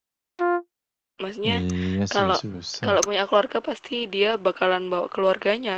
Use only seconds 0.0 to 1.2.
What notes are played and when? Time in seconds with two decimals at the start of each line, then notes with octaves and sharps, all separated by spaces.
0.40 F4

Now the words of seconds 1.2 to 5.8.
Maksudnya Iya sih kalau- susah. kalau punya keluarga pasti dia bakalan bawa keluarganya.